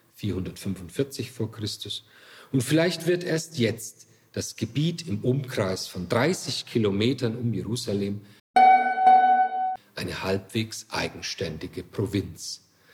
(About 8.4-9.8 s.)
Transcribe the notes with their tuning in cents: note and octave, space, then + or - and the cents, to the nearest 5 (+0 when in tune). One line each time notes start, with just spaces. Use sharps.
F#5 +30
F#5 +25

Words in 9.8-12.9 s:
eine halbwegs eigenständige Provinz.